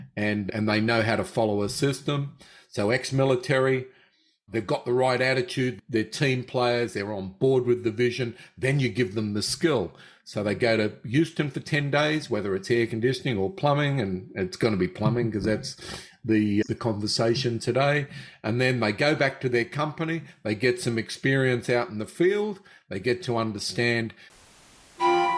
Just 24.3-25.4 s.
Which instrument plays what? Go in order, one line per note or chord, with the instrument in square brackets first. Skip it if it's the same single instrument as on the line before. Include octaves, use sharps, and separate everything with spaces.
[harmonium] F4 [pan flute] G5 [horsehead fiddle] B5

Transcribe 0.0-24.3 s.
and, and they know how to follow a system. So ex-military, they've got the right attitude, they're team players, they're on board with the vision, then you give them the skill. So they go to Houston for 10 days, whether it's air conditioning or plumbing, and it's going to be plumbing because that's the, the conversation today. And then they go back to their company, they get some experience out in the field, they get to understand,